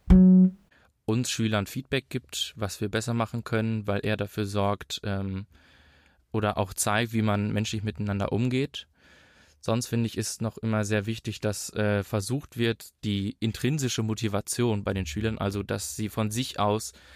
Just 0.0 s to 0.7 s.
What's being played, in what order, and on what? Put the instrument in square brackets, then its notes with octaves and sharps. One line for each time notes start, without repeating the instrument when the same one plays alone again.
[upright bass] F#3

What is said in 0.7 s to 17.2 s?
uns Schülern Feedback gibt, was wir besser machen können, weil er dafür sorgt ähm, oder auch zeigt, wie man menschlich miteinander umgeht Sonst finde ich, ist noch immer sehr wichtig, dass äh, versucht wird, die intrinsische Motivation bei den Schülern, also dass sie von sich aus,